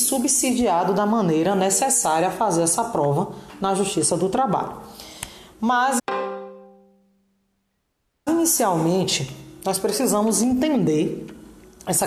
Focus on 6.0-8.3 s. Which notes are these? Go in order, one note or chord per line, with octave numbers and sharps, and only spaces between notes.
G3 C5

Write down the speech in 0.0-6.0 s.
subsidiado da maneira necessária a fazer essa prova na Justiça do Trabalho. Mas,